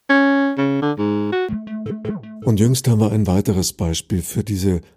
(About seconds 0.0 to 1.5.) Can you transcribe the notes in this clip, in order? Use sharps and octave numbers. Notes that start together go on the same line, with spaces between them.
C#4
C#3
D3
G#2
F#4